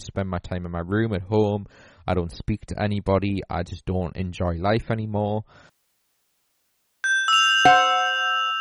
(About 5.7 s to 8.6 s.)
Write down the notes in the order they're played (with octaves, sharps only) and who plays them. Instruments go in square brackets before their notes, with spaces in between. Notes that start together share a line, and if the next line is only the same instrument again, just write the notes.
[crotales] G6
E6 F7
[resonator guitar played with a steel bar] C5 F#5